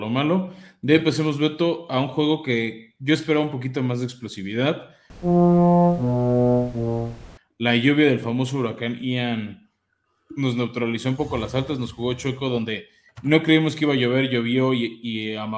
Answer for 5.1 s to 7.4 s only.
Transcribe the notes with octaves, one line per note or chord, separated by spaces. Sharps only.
F3
B2
A#2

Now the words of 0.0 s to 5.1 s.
lo malo. De ahí pasemos, Beto, a un juego que yo esperaba un poquito más de explosividad.